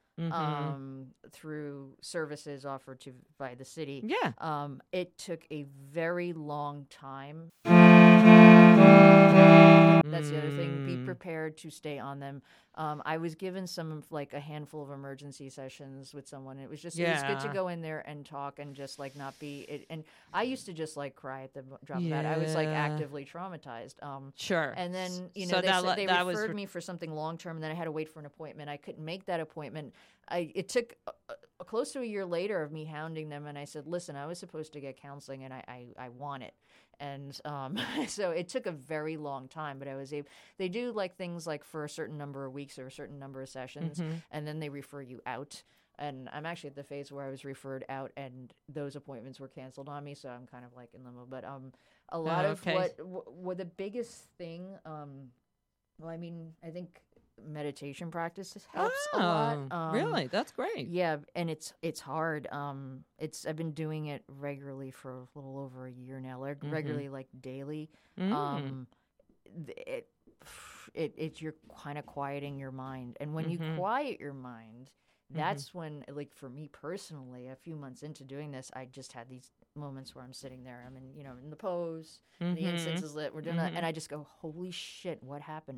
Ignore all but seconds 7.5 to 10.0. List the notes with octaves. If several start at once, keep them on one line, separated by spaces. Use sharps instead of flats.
F3 A3
F3 A3
E3 G3
E3 G3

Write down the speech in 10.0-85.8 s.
That's the other thing. Mm. Be prepared to stay on them. Um, I was given some like a handful of emergency sessions with someone. It was just it was good to go in there and talk and just like not be. It, and I used to just like cry at the drop of a hat. I was like actively traumatized. Um, Sure. and then you So know they, that said- they that referred re- me for something long term, and then I had to wait for an appointment. I couldn't make that appointment. I it took uh, uh, close to a year later of me hounding them, and I said, "Listen, I was supposed to get counseling, and I I, I want it." And um, so it took a very long time, but I was able. They do like things like for a certain number of weeks or a certain number of sessions, Mm-hmm. and then they refer you out. and I'm actually at the phase where I was referred out, and those appointments were canceled on me, so I'm kind of like in limbo. But um, a lot Oh, of okay. what, what what the biggest thing um, well, I mean, I think meditation practice helps a lot. Oh, Um, really? That's great. Yeah, and it's it's hard. Um, it's I've been doing it regularly for a little over a year now, like Mm-hmm. regularly, like daily. Mm. Um, it it it's you're kind of quieting your mind, and when Mm-hmm. you quiet your mind, that's when, like for me personally, a few months into doing this, I just had these moments where I'm sitting there, I'm in you know in the pose, Mm-hmm. the incense is lit, we're doing that, and I just go, holy shit, what happened